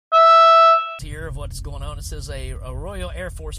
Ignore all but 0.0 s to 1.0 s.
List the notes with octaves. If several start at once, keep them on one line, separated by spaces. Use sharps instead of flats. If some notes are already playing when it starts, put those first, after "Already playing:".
E5